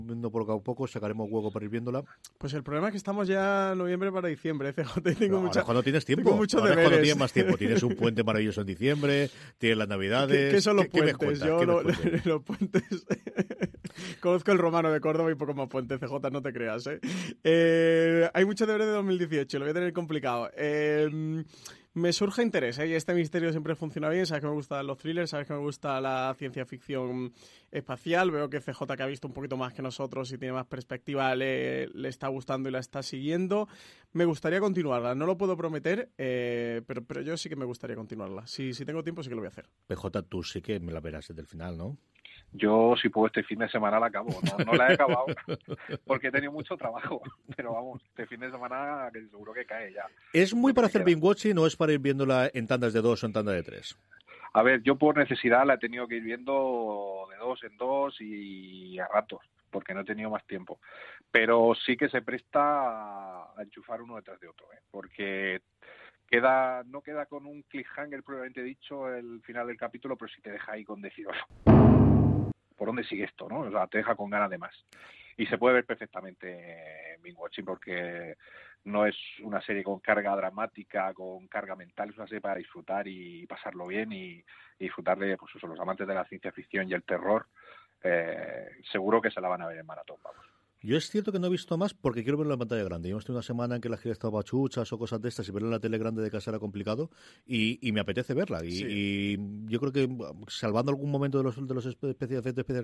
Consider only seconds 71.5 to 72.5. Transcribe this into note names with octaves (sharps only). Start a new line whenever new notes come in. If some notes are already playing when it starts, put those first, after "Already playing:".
D2 G#2 B2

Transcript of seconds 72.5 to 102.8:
¿por dónde sigue esto? ¿no? O sea, te deja con ganas de más. Y se puede ver perfectamente en Bing Watching porque no es una serie con carga dramática, con carga mental, es una serie para disfrutar y pasarlo bien y, disfrutar de pues los amantes de la ciencia ficción y el terror. Eh, seguro que se la van a ver en maratón, vamos. Yo es cierto que no he visto más porque quiero verlo en la pantalla grande. Yo estoy una semana en que la gira estaba chuchas o cosas de estas y verlo en la tele grande de casa era complicado y, me apetece verla. Y, yo creo que, salvando algún momento de los, de los efectos especiales